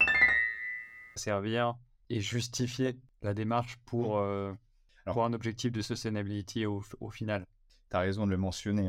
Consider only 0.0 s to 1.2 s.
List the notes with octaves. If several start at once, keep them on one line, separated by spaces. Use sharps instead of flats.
E7
A6
C7
B6
A#6